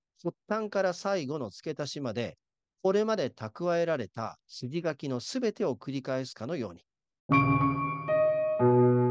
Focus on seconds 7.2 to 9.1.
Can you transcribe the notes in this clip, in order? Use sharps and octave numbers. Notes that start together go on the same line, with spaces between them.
D#1 C#3 C#6 D7
C#6
D#5
B2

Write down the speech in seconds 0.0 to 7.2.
発端から最後の付け足しまで、これまで蓄えられた筋書きのすべてを繰り返すかのように。